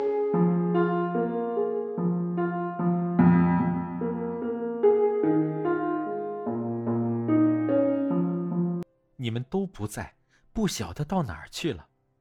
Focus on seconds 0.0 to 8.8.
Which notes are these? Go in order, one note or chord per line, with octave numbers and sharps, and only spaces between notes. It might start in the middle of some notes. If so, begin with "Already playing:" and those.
Already playing: C#4 G#4
F3
F4
A#3
G#4
F3
F4
F3
F2
F2
A#3
A#3
G#4
D#3
F4
G#3
A#2
A#2
D#4
C#4
F3
F3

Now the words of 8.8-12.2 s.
你们都不在，不晓得到哪儿去了。